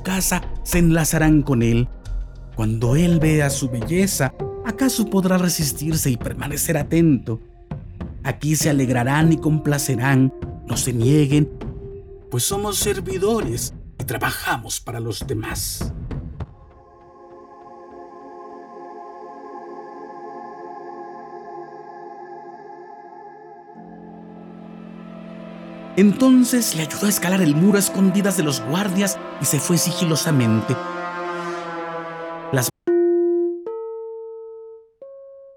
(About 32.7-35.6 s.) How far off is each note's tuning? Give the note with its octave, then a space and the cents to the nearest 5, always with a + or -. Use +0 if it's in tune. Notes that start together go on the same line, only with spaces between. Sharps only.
F4 -10
A4 +40
C#5 -20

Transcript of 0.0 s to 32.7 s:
casa se enlazarán con él. Cuando él vea su belleza, ¿acaso podrá resistirse y permanecer atento? Aquí se alegrarán y complacerán, no se nieguen, pues somos servidores y trabajamos para los demás. Entonces le ayudó a escalar el muro a escondidas de los guardias y se fue sigilosamente. Las